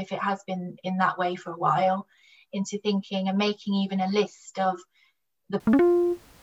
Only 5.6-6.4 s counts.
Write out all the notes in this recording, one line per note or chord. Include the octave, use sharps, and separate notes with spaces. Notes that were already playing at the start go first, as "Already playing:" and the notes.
A3
C#4
F4